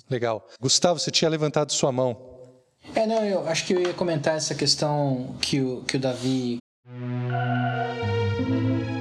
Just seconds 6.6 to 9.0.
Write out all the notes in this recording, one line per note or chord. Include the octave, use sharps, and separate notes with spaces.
B2
F5 F#5
A#4
G#2
A2 C4 E4
G#5